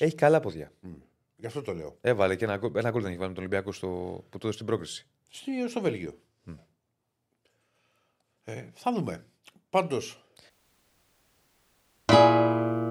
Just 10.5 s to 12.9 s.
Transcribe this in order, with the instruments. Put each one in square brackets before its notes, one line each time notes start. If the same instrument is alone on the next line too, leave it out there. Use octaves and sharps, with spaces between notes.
[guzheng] A#2 B5 [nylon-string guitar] E4 G#4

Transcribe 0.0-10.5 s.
Έχει καλά πόδια. Mm. Γι' αυτό το λέω. Έβαλε και ένα, ένα κόλ δεν έχει βάλει με τον Ολυμπιακό στο, που το στην πρόκριση. Στο Βέλγιο. Mm. Ε, θα δούμε. Πάντως,